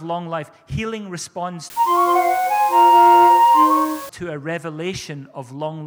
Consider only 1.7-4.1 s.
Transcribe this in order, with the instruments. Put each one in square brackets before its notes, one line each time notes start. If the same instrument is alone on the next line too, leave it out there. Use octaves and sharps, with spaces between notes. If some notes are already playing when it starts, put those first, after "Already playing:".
[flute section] A#5
F4 C6
C#6
C5 C6
F#5
F5
C5 F#5
C5 G#5
F4 A#5
F4
C5
C5
D#4 C6
C#6
C#5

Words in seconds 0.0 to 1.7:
long life. Healing responds